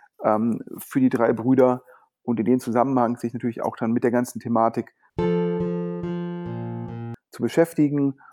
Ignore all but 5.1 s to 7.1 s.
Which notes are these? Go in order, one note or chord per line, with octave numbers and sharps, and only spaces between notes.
F3 A4
F3
F3
A#2
A#2